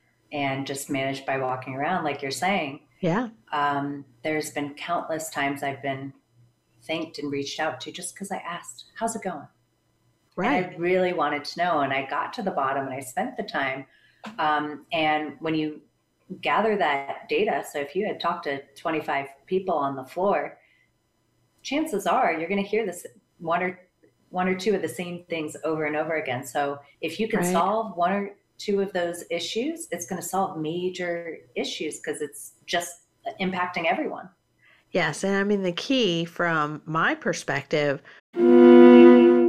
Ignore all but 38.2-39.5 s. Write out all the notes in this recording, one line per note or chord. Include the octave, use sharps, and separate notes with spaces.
B3 F4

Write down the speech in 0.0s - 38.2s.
and just manage by walking around, like you're saying. Yeah. Um, there's been countless times I've been thanked and reached out to just because I asked, how's it going? Right. And I really wanted to know. And I got to the bottom and I spent the time. Um, and when you gather that data, so if you had talked to 25 people on the floor, chances are you're going to hear this one or one or two of the same things over and over again. So if you can right. solve one or two of those issues, it's going to solve major issues because it's just impacting everyone. Yes. And I mean, the key from my perspective